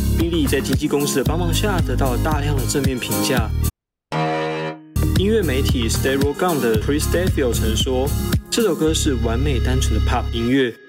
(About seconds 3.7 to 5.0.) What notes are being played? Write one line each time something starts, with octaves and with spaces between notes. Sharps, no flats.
D#2